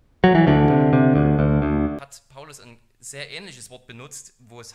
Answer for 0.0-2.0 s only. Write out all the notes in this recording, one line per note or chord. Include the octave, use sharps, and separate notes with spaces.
F#3
E3
D2 D3
C3
C3
D2
D2
D2